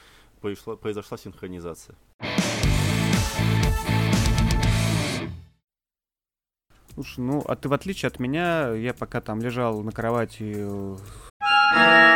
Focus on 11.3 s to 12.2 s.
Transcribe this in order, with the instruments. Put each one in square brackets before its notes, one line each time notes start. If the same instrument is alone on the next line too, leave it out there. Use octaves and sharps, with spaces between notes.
[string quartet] G#5 E6 F6
E3 A#3 A#5 E6 F6 G#6